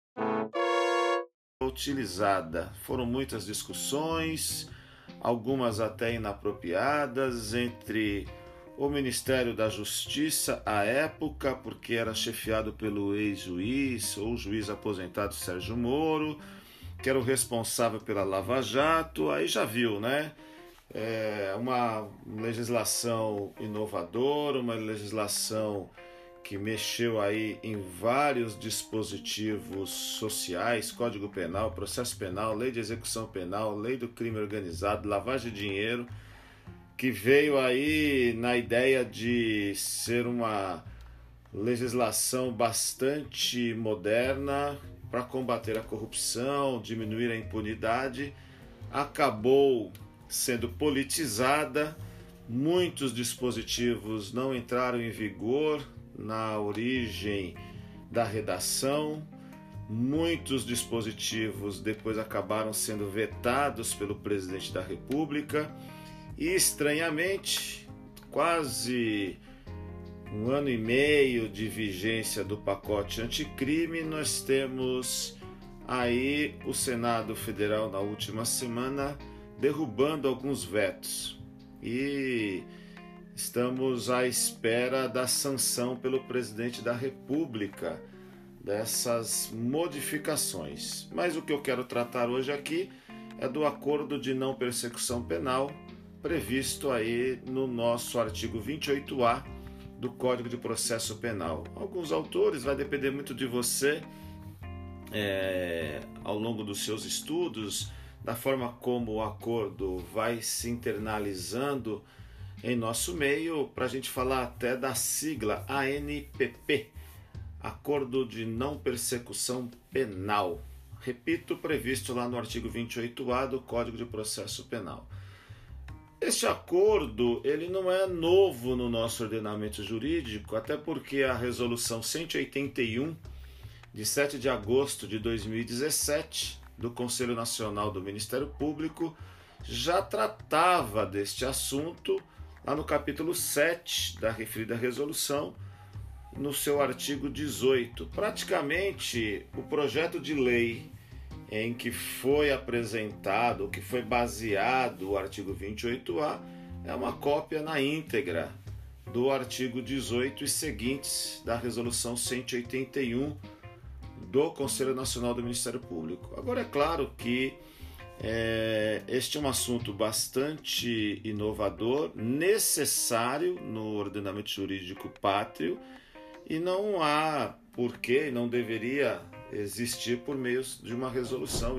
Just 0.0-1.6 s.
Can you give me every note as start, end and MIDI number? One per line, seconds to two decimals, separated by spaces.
0.17 0.43 45
0.17 0.43 49
0.17 0.43 57
0.17 0.43 59
0.55 1.19 65
0.55 1.19 70
0.55 1.19 71
0.55 1.19 73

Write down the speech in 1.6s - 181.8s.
utilizada. Foram muitas discussões, algumas até inapropriadas, entre o Ministério da Justiça à época, porque era chefiado pelo ex-juiz ou juiz aposentado Sérgio Moro, que era o responsável pela Lava Jato, aí já viu, né? É uma legislação inovadora, uma legislação que mexeu aí em vários dispositivos sociais, Código Penal, Processo Penal, Lei de Execução Penal, Lei do Crime Organizado, Lavagem de Dinheiro, que veio aí na ideia de ser uma legislação bastante moderna para combater a corrupção, diminuir a impunidade, acabou sendo politizada. Muitos dispositivos não entraram em vigor, na origem da redação. Muitos dispositivos depois acabaram sendo vetados pelo presidente da República e, estranhamente, quase um ano e meio de vigência do pacote anticrime, nós temos aí o Senado Federal na última semana derrubando alguns vetos. E Estamos à espera da sanção pelo presidente da República dessas modificações. Mas o que eu quero tratar hoje aqui é do acordo de não persecução penal previsto aí no nosso artigo 28A do Código de Processo Penal. Alguns autores, vai depender muito de você é, ao longo dos seus estudos, da forma como o acordo vai se internalizando em nosso meio para a gente falar até da sigla ANPP Acordo de Não Persecução Penal. Repito, previsto lá no artigo 28A do Código de Processo Penal. Este acordo ele não é novo no nosso ordenamento jurídico, até porque a resolução 181 de 7 de agosto de 2017 do Conselho Nacional do Ministério Público já tratava deste assunto lá no capítulo 7 da referida resolução, no seu artigo 18. Praticamente, o projeto de lei em que foi apresentado, que foi baseado o artigo 28A, é uma cópia na íntegra do artigo 18 e seguintes da resolução 181 do Conselho Nacional do Ministério Público. Agora é claro que é, este é um assunto bastante inovador, necessário no ordenamento jurídico pátrio e não há porquê, não deveria existir por meio de uma resolução